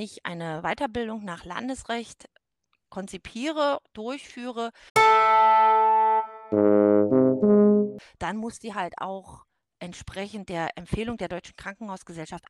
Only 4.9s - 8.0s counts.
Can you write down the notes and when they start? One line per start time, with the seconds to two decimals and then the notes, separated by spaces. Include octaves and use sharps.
4.96 A3 A4 A5
6.53 G#2
7.11 C3
7.42 G#3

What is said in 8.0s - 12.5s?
dann muss die halt auch entsprechend der Empfehlung der Deutschen Krankenhausgesellschaft